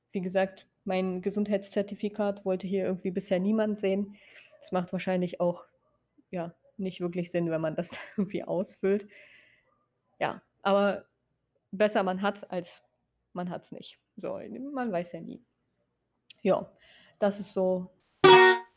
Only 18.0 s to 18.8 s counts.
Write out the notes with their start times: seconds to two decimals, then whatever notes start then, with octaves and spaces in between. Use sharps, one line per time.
18.24 F#4
18.28 A#4
18.32 A#3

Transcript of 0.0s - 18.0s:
Wie gesagt, mein Gesundheitszertifikat wollte hier irgendwie bisher niemand sehen. Das macht wahrscheinlich auch ja nicht wirklich Sinn, wenn man das irgendwie ausfüllt. Ja, aber besser man hat's als man hat's nicht. So, man weiß ja nie. Ja, das ist so